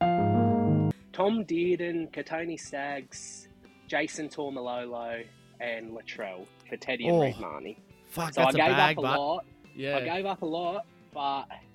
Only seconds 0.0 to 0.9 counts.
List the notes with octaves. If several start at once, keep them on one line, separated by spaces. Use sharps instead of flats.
F3 F5
G#2
A#3
G#2
D#3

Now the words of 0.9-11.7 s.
Tom Dearden, Kotoni Staggs, Jason Taumalolo, and Latrell for Teddy Oh, and Reed Mahoney. Fuck, so I that's a gave bag, up a but- lot. Yeah. I gave up a lot, but